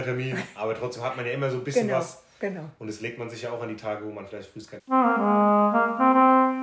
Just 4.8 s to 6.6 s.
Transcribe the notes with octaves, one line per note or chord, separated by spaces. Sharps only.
C4
A#3
G#3
A#3
C4
C4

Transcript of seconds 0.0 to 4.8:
Termin, aber trotzdem hat man ja immer so ein bisschen genau, was. Genau. Und es legt man sich ja auch an die Tage, wo man vielleicht früh kein